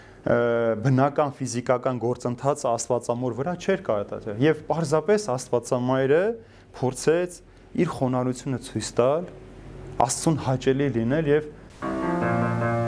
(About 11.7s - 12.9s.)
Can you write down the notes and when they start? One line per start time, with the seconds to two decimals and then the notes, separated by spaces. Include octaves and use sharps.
11.82 C2
12.02 F3
12.22 A#2
12.41 A#2
12.61 A#2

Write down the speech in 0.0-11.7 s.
բնական ֆիզիկական գործընթացը աստվածամոր վրա չէր կարդացել եւ պարզապես աստվածամայրը փորձեց իր խոնարհությունը ցույց տալ աստծուն հաճելի լինել եւ